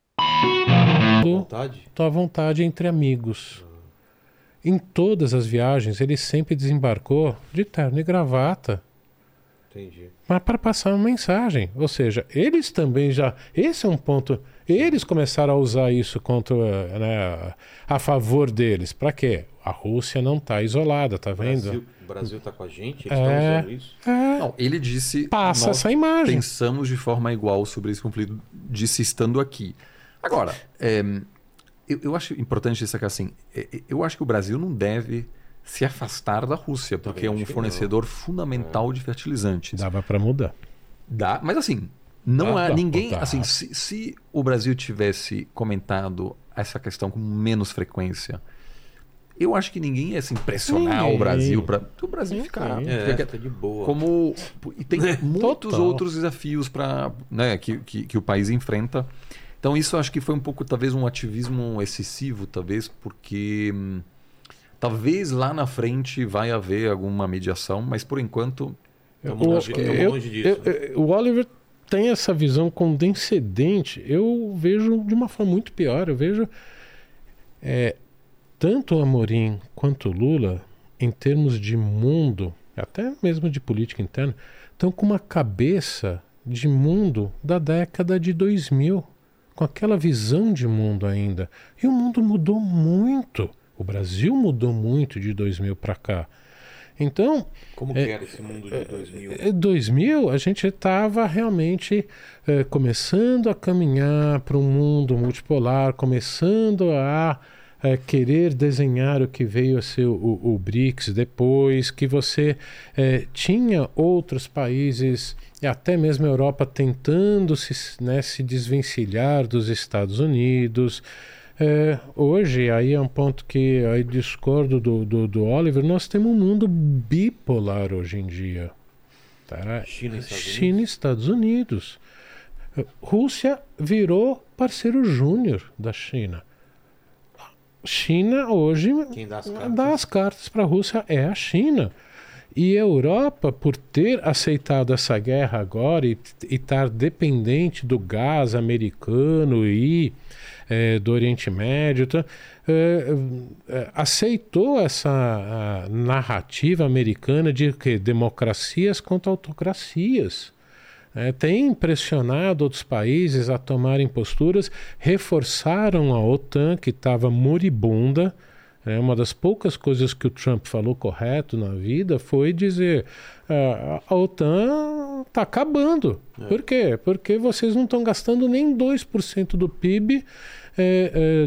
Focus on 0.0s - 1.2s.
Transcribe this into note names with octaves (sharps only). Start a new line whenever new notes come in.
D#2 B5
F#4
B2 F3
D#3 F3
A2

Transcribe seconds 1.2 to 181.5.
Tô à vontade? Tô à vontade entre amigos. Ah. Em todas as viagens, ele sempre desembarcou de terno e gravata. Entendi. Mas para passar uma mensagem. Ou seja, eles também já. Esse é um ponto. Eles começaram a usar isso contra, né, a favor deles. Para quê? A Rússia não está isolada, tá vendo? O Brasil está com a gente? Eles é, estão usando isso? É. Não, ele disse. Passa essa imagem. Pensamos de forma igual sobre esse conflito, disse estando aqui. Agora, é, eu, eu, acho importante destacar assim: é, é, eu acho que o Brasil não deve se afastar da Rússia, porque é um fornecedor fundamental de fertilizantes. Dava para mudar. Dá, mas assim, não há ninguém. Assim, se, se o Brasil tivesse comentado essa questão com menos frequência eu acho que ninguém ia se impressionar ninguém. o Brasil para o Brasil ficar, é, fica de boa. Como e tem muitos Total. outros desafios para né, que, que, que, o país enfrenta. Então isso acho que foi um pouco talvez um ativismo excessivo, talvez porque hum, talvez lá na frente vai haver alguma mediação, mas por enquanto estamos longe, eu, longe disso. Eu, eu, o Oliver tem essa visão condescendente. Eu vejo de uma forma muito pior. Eu vejo é, tanto Amorim quanto Lula, em termos de mundo, até mesmo de política interna, estão com uma cabeça de mundo da década de 2000, com aquela visão de mundo ainda. E o mundo mudou muito. O Brasil mudou muito de 2000 para cá. Então. Como é, era esse mundo de 2000? É, 2000, a gente estava realmente é, começando a caminhar para um mundo multipolar, começando a é, querer desenhar o que veio a ser o, o BRICS depois, que você é, tinha outros países, e até mesmo a Europa, tentando se, né, se desvencilhar dos Estados Unidos. É, hoje, aí é um ponto que aí discordo do, do, do, Oliver, nós temos um mundo bipolar hoje em dia. Tá? China e Estados China Unidos. Estados Unidos. Rússia virou parceiro júnior da China. China hoje Quem dá as cartas, dá as cartas para a Rússia é a China. E a Europa, por ter aceitado essa guerra agora e estar dependente do gás americano e é, do Oriente Médio, tá, é, é, aceitou essa narrativa americana de que democracias contra autocracias é, tem pressionado outros países a tomarem posturas, reforçaram a OTAN, que estava moribunda. É, uma das poucas coisas que o Trump falou correto na vida foi dizer: ah, a OTAN está acabando. É. Por quê? Porque vocês não estão gastando nem 2% do PIB é,